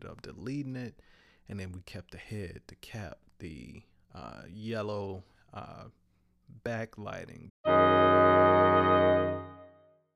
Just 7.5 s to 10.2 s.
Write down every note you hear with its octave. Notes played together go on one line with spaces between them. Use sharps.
F#2 D#3 G#4 D#5